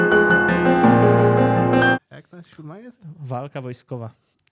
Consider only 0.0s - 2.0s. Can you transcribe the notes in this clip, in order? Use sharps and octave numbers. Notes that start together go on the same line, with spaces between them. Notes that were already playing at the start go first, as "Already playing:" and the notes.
Already playing: F3 G#3 F#6
G#3 F#6
F3 F#6
F3
C4
A#2
G#3
G#3
C4
F3
C4
G6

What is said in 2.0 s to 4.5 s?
Jak ta siódma jest? Walka wojskowa.